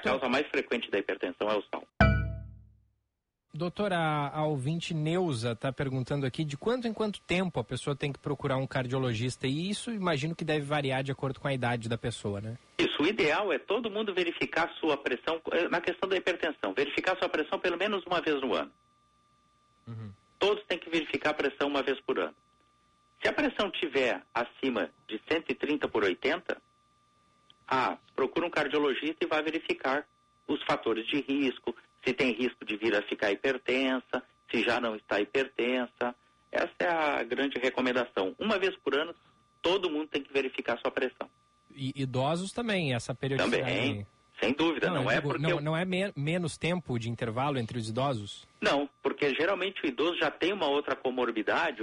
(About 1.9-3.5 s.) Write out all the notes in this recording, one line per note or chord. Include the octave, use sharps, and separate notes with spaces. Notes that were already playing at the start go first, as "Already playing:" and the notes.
C2 G#2 D#3 E5 F#6 D7